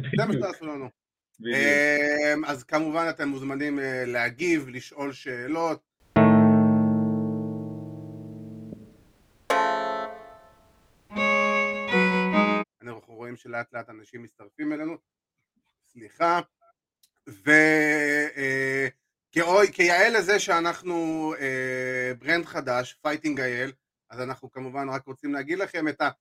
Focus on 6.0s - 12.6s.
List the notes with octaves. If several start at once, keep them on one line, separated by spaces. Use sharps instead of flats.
A2 D#3 A3
C#3 F3 A3
G#3 C#5
F#3 B4
G#3 D#4